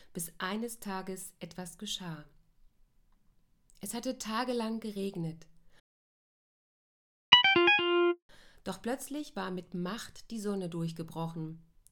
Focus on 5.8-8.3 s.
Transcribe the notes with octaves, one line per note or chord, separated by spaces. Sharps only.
B5
G5
F4
G#5
F4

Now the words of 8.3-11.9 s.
doch plötzlich war mit Macht die Sonne durchgebrochen,